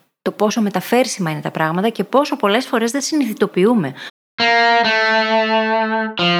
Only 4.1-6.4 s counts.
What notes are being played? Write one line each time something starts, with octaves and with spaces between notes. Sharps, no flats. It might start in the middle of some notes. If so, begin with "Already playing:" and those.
A#3
A3
F3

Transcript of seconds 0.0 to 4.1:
το πόσο μεταφέρσιμα είναι τα πράγματα και πόσο πολλές φορές δεν συνειδητοποιούμε